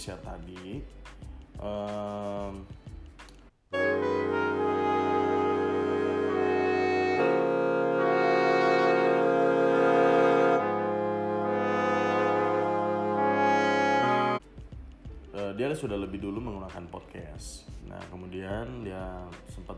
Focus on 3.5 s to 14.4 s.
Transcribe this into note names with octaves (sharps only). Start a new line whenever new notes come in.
F#2 D#3 G#3 C#5
B4
A#4
G#4
F#4
C#3 F3 A#3
F#4
B3
G#2 F3 G#3
B3
C#4
B2 G#3